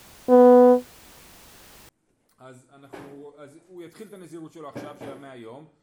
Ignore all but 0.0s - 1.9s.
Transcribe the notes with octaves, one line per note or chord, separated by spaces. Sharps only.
B3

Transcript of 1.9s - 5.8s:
אז, אנחנו, אז הוא יתחיל את הנזירות שלו עכשיו של המהיום